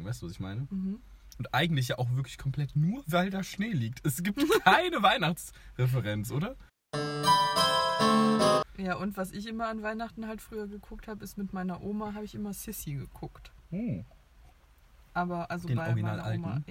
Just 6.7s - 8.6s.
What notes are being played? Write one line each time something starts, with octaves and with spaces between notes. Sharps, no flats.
D3
D5 G5 B5
E4 C5 G5 G#5
D3 A3 C4
B2 C4 G#4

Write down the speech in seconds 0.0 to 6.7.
Weißt du, was ich meine? Mhm. Und eigentlich ja auch wirklich komplett nur, weil da Schnee liegt. Es gibt keine Weihnachtsreferenz, oder?